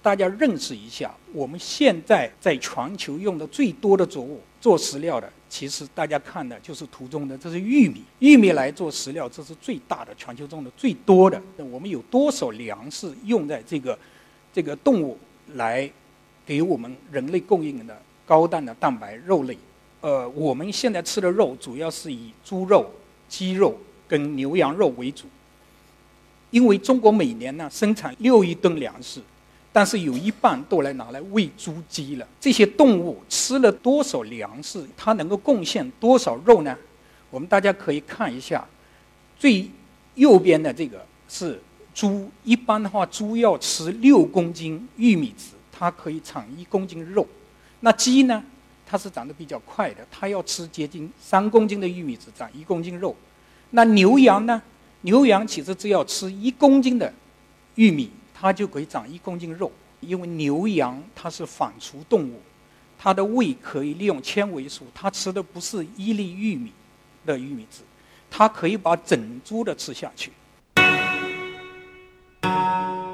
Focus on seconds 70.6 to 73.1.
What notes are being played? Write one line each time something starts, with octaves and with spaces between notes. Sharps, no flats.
F#4
F#3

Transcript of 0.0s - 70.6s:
大家认识一下，我们现在在全球用的最多的作物做饲料的。其实大家看的就是图中的，这是玉米。玉米来做食料，这是最大的，全球种的最多的。我们有多少粮食用在这个这个动物来给我们人类供应的高蛋的蛋白肉类？呃，我们现在吃的肉主要是以猪肉、鸡肉跟牛羊肉为主，因为中国每年呢生产六亿吨粮食。但是有一半都来拿来喂猪鸡了。这些动物吃了多少粮食，它能够贡献多少肉呢？我们大家可以看一下，最右边的这个是猪。一般的话，猪要吃六公斤玉米籽，它可以产一公斤肉。那鸡呢？它是长得比较快的，它要吃接近三公斤的玉米籽，长一公斤肉。那牛羊呢？牛羊其实只要吃一公斤的玉米。它就可以长一公斤肉，因为牛羊它是反刍动物，它的胃可以利用纤维素，它吃的不是一粒玉米的玉米籽，它可以把整株的吃下去。